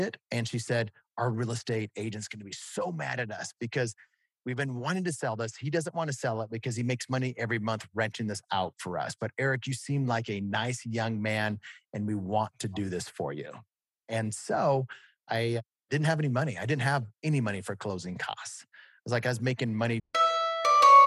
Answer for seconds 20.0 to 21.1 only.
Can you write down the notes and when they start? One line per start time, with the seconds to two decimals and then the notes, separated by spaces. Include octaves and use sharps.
20.15 E5
20.65 D5
20.82 C#5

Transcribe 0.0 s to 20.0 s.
it. And she said, our real estate agent's going to be so mad at us because we've been wanting to sell this. He doesn't want to sell it because he makes money every month renting this out for us. But Erik, you seem like a nice young man and we want to do this for you. And so I didn't have any money. I didn't have any money for closing costs. It was like I was making money